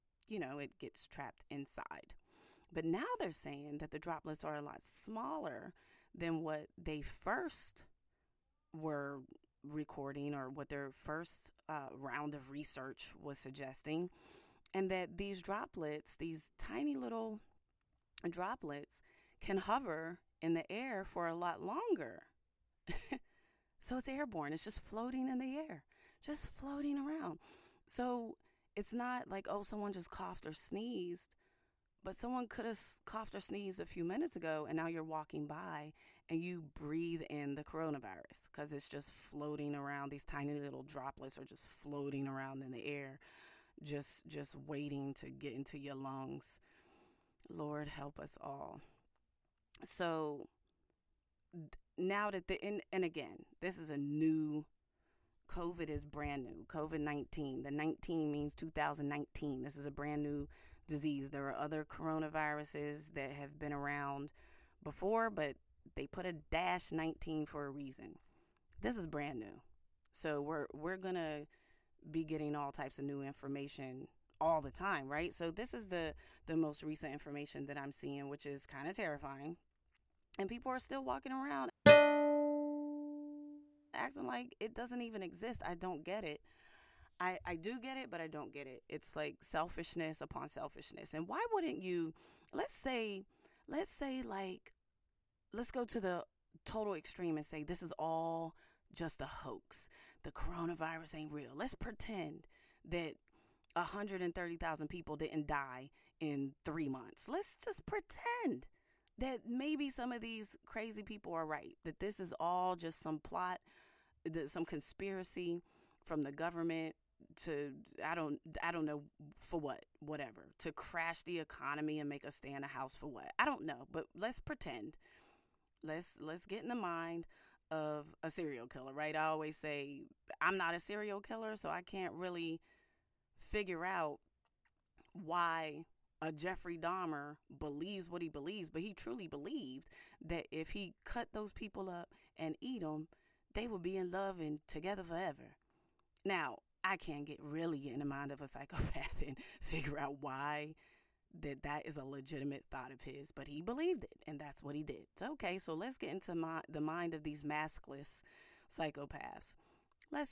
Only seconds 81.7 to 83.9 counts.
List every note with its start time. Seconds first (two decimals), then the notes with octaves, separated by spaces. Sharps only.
81.86 D4 D#5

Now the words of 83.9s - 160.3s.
acting like it doesn't even exist. I don't get it. I, I do get it, but I don't get it. It's like selfishness upon selfishness. And why wouldn't you, let's say, let's say, like, let's go to the total extreme and say this is all just a hoax. The coronavirus ain't real. Let's pretend that 130,000 people didn't die in three months. Let's just pretend that maybe some of these crazy people are right, that this is all just some plot, some conspiracy from the government to I don't I don't know for what whatever to crash the economy and make us stay in a house for what? I don't know but let's pretend. Let's let's get in the mind of a serial killer right? I always say I'm not a serial killer so I can't really figure out why a Jeffrey Dahmer believes what he believes but he truly believed that if he cut those people up and eat them they would be in love and together forever. Now I can't get really in the mind of a psychopath and figure out why that that is a legitimate thought of his, but he believed it, and that's what he did. So, okay, so let's get into my, the mind of these maskless psychopaths. Let's